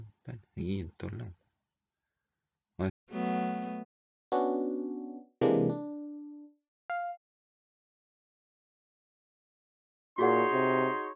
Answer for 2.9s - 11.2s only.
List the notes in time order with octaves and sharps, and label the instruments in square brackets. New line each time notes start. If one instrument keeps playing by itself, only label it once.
[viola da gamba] F#3 A3 B3
[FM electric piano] B3 C#4 D4 F#4
C3 E3 G#3 A#3 D4
D4
F5
[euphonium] A#2 [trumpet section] D#4 C#5 C6 [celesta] F#4 G#4 F#5
[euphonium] C3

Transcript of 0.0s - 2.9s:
compadre, aquí en todos lados. Ahora